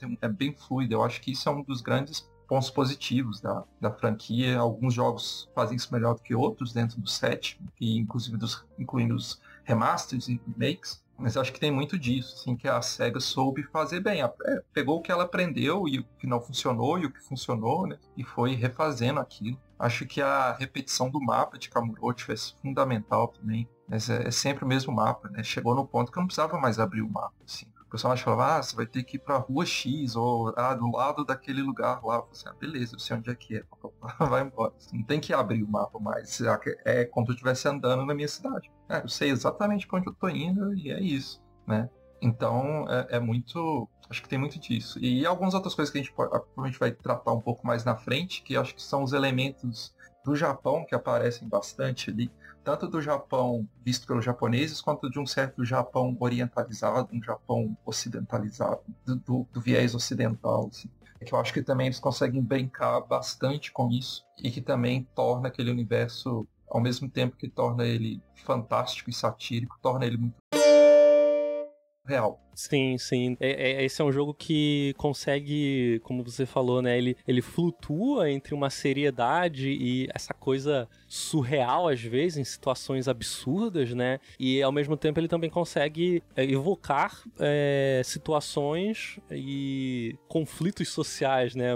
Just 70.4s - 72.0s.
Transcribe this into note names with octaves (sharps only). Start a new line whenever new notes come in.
D4 A#4